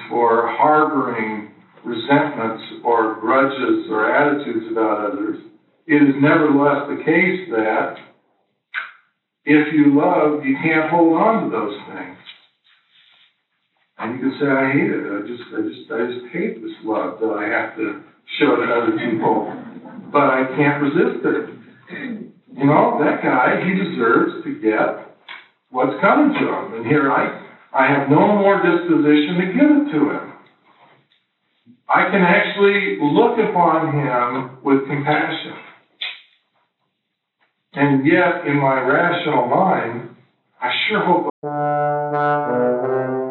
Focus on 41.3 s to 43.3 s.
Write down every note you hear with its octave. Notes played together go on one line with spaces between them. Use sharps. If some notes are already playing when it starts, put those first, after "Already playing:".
D3
D3
B2
C3